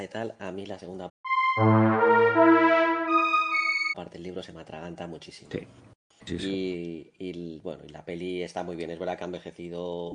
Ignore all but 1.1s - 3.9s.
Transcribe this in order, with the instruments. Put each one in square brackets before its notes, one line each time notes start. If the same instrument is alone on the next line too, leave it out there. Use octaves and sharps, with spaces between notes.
[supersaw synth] C6
A2
A#4
E4
D#6
C#7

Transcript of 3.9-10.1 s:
parte del libro se me atraganta muchísimo. Sí. Y, y, bueno, y la peli está muy bien. Es verdad que ha envejecido